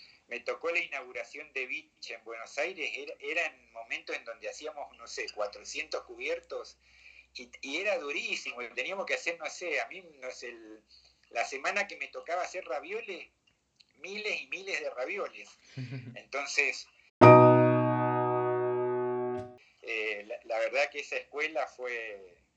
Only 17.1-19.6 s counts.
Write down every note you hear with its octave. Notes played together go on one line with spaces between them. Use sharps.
B2 D#4 A#5 D#6 D7